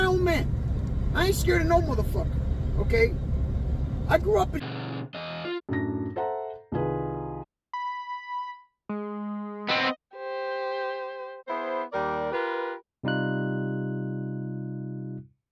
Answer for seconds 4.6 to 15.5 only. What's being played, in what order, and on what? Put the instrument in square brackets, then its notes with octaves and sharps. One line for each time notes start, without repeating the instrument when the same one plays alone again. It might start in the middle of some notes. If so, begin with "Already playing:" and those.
[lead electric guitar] B2 D3
E2 D#5
F4
[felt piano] F#2 A2 D4 A#6
A4 C5 E5 F#5 A#5
C2 D#3 F4 G#4 B4
[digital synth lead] B5
G#3
[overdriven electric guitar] B3 C4 [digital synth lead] D#5
[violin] G4 C5
[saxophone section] B3 E4 G#4 C5
D#2 G3 A#4 D5
F4 G4 A#4 B4
[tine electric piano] C3 G3 D#4 F4 F#6